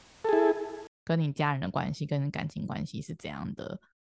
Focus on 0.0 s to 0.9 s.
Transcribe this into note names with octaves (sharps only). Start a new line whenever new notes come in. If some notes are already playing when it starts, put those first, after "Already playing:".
E4 G#4 A4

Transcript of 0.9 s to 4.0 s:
跟你家人的关系、跟感情关系是怎样的